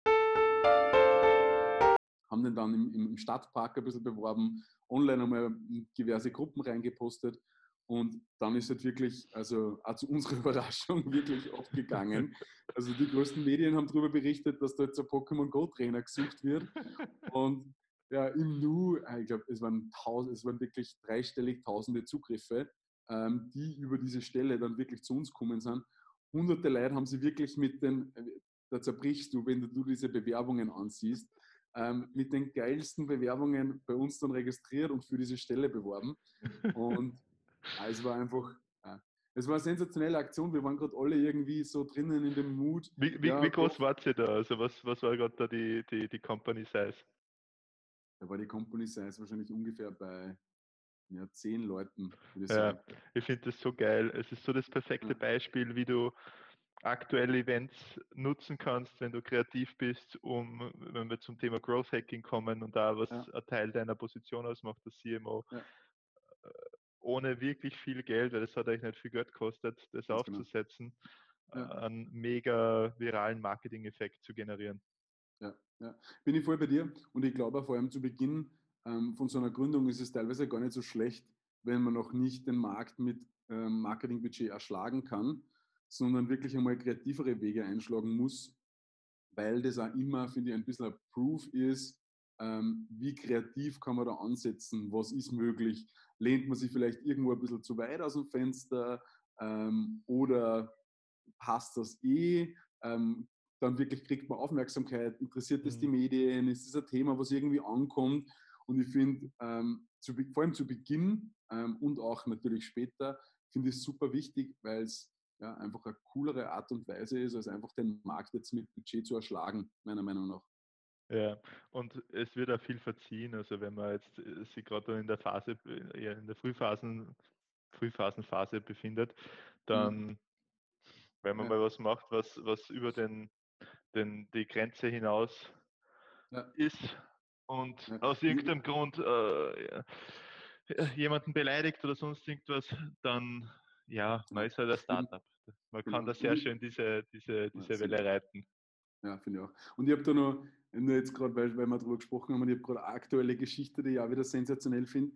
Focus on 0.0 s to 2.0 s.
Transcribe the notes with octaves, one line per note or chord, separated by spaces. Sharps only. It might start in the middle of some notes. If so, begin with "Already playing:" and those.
A4
A4
D5 F5
A4 C5
A4
G4 A#4